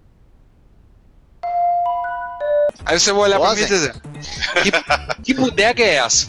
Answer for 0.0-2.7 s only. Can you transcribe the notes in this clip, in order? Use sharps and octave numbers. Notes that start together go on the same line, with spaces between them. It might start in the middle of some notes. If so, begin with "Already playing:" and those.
F5
B5
F#6
D5